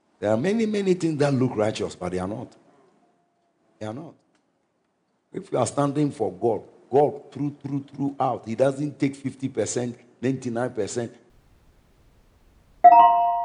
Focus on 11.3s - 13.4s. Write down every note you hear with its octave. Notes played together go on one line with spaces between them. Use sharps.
F5
A#5
C6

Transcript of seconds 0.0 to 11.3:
There are many, many things that look righteous, but they are not. They are not. If you are standing for God, God through, through, throughout, He doesn't take 50%, 99%.